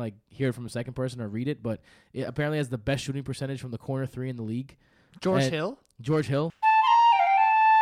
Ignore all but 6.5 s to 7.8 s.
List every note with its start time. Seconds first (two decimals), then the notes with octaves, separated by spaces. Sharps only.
6.63 A5
6.83 C6
6.87 A#5
7.12 G5
7.19 F5
7.27 G5
7.37 A5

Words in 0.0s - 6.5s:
like hear it from a second person or read it, but it apparently has the best shooting percentage from the corner three in the league. George And- Hill. George Hill.